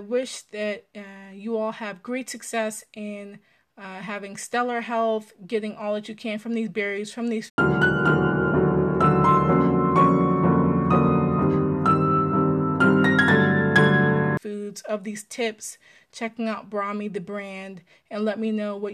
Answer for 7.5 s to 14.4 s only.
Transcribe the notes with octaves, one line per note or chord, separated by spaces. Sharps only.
E1 D#2 D3 F#3 F6
F#6
E1 D#2 D3 F#3 F6
E1 D#2 D3 F#3
E1 D#2 D3 F#3 E6
C6
F2 D3 F#3 A#3 C#4
F2 D3 F#3 A#3 C#4 C#6
F2 D3 F#3 A#3 C#4
F2 D3 F#3 A#3 C#4 D#6
G2 D#3 G3 C4
G2 D#3 G3 C4 E6
G2 D#3 G3 C4
G2 D#3 G3 C4 F6
A#6
G#6
G2 D3 F#3 A3 A6
G2 D3 F#3 A3 G#6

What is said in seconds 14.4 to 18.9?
foods, of these tips, checking out Brami, the brand, and let me know what